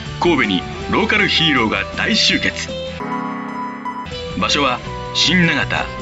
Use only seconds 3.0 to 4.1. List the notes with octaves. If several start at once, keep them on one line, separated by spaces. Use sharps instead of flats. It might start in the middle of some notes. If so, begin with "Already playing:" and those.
Already playing: F2 C#3 G#3 B3 B5 C#6
B5
B5
B5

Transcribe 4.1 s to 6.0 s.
場所は新長田